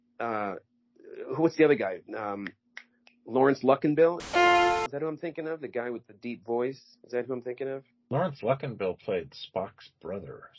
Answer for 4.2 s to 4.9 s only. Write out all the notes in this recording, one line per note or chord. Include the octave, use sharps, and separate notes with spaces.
F4 A4